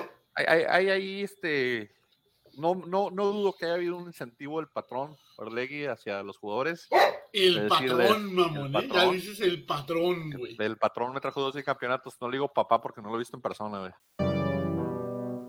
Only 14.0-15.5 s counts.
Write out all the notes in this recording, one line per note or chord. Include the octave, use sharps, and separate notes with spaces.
F#2 C#3 E3 G3 D5
B2 G3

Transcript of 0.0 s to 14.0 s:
Hay, hay, hay ahí este. No, no, no dudo que haya habido un incentivo del patrón Orlegui hacia los jugadores. El patrón, mamón. el ¿eh? Ya patrón. dices el patrón, güey. El patrón me trajo dos campeonatos. No le digo papá porque no lo he visto en persona, güey.